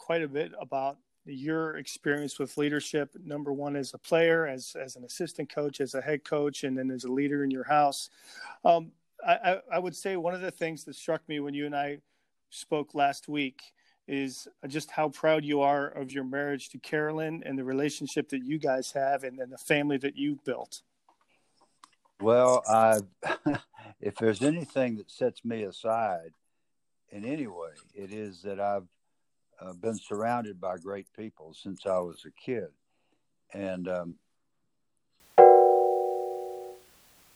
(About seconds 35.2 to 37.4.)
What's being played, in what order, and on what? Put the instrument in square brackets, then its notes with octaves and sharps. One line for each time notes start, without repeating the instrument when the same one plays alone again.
[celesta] F#4 A#4 B4 D5 F#5 G5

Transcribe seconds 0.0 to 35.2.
quite a bit about your experience with leadership. Number one, as a player, as as an assistant coach, as a head coach, and then as a leader in your house. Um, I, I would say one of the things that struck me when you and I spoke last week is just how proud you are of your marriage to Carolyn and the relationship that you guys have, and, and the family that you've built. Well, I, if there's anything that sets me aside in any way, it is that I've uh, been surrounded by great people since I was a kid. And um,